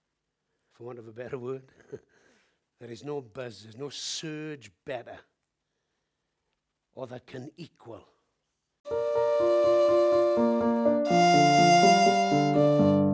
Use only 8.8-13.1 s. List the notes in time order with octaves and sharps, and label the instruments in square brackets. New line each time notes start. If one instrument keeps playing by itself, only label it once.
[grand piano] A#4 [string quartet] D5
[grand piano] A#4
F4
F4
F4
F4
A#3
A#3
D4
[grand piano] F3 [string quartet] F5
[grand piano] D3
F3
G3
G3
D3
[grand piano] D3 [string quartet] D5
[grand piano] G2